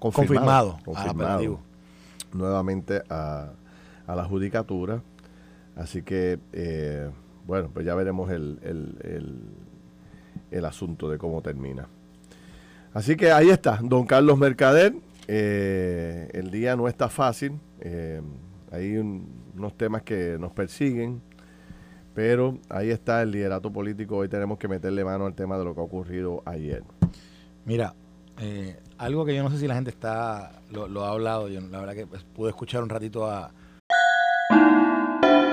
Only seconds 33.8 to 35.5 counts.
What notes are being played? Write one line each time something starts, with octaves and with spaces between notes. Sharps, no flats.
F5 F#5 F#6 G#6
A3 B3 D#4 E4
D4 F#4 C5 E5 F#5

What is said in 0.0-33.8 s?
Confirmado. Confirmado. nuevamente a, la judicatura. Así que, eh, bueno, pues ya veremos el, el, el, asunto de cómo termina. Así que ahí está, don Carlos Mercader. el día no está fácil. hay un, unos temas que nos persiguen, pero ahí está el liderato político. Hoy tenemos que meterle mano al tema de lo que ha ocurrido ayer. Mira, eh, algo que yo no sé si la gente está lo, ha hablado, yo la verdad que pues, pude escuchar un ratito a,